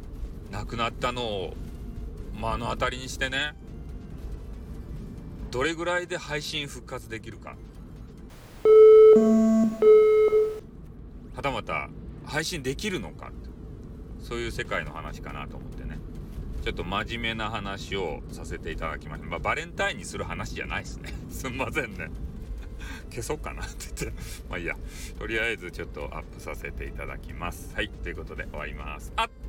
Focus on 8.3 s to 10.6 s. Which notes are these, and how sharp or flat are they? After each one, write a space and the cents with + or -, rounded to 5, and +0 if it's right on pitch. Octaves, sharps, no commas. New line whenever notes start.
A4 -20
A3 +15
A4 -40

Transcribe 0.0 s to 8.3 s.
亡くなったのを目の当たりにしてね、どれぐらいで配信復活できるか。